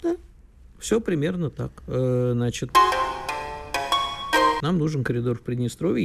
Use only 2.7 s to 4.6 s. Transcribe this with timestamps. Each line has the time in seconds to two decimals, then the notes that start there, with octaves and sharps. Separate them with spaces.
2.75 F#4 G#4 C6
2.92 C3
3.29 D3
3.74 C#3
3.92 C#6
4.33 D#4 A#4 C5 C6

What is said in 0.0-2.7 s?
Да. Все примерно так. Э, значит,